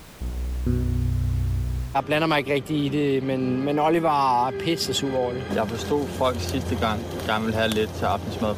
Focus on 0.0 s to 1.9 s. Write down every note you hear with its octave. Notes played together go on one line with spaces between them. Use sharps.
B1
F#2 B2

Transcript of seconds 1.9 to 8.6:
Jeg blander mig ikke rigtig i det, men, men Oliver er pisse sur over det. Jeg forstod folk sidste gang gerne ville have lidt til aftensmad.